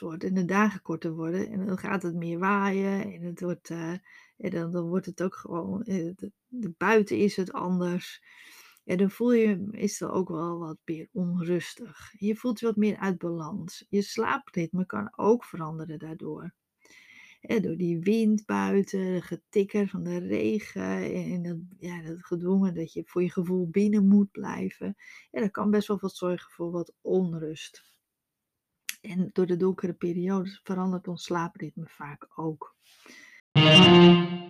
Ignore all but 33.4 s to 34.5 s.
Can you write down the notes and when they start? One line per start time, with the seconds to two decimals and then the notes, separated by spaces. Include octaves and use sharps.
33.56 D#3
33.65 D#4
33.75 F#3
33.84 F3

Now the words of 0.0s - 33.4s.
wordt en de dagen korter worden, en dan gaat het meer waaien en, het wordt, uh, en dan, dan wordt het ook gewoon, eh, de, de, buiten is het anders ja, dan voel je meestal ook wel wat meer onrustig. Je voelt je wat meer uit balans. Je slaapritme kan ook veranderen daardoor. door die wind buiten, de getikker van de regen en dat, ja, dat gedwongen dat je voor je gevoel binnen moet blijven. Ja, dat kan best wel wat zorgen voor wat onrust. En door de donkere periodes verandert ons slaapritme vaak ook.